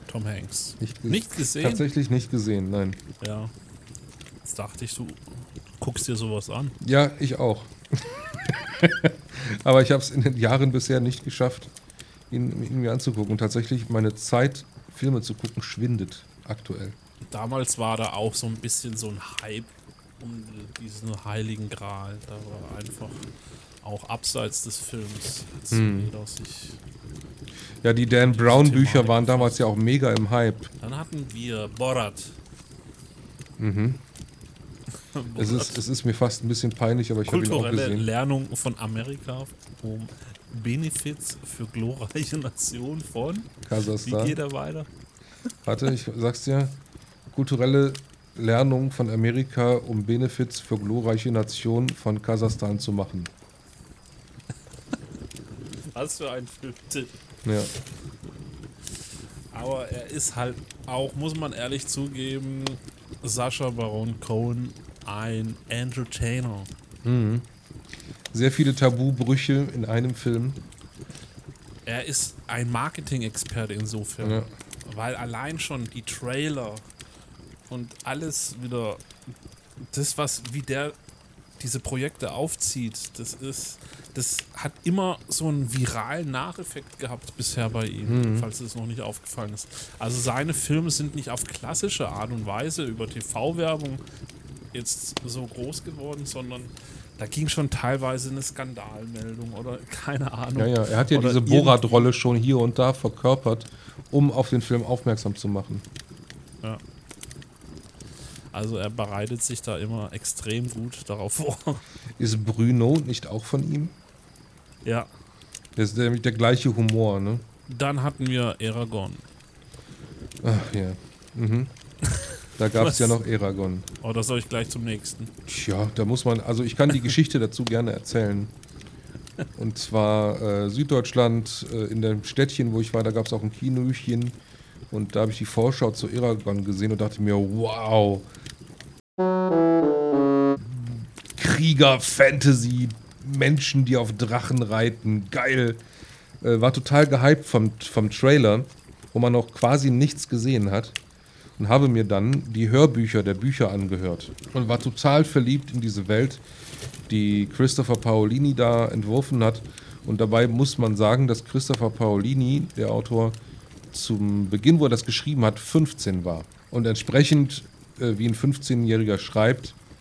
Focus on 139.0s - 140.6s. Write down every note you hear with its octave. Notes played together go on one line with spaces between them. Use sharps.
F#3
E3
D3
C#3